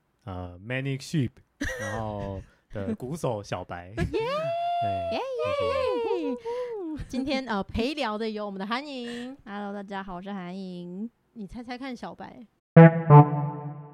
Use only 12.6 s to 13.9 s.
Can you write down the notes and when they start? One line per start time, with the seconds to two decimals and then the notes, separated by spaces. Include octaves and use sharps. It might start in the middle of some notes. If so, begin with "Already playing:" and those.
12.76 E3
13.10 D3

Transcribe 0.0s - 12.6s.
呃 Manic Sheep，然后的鼓手小白。耶耶耶 今天呃陪聊的有我们的韩莹，Hello，大家好，我是韩莹。你猜猜看，小白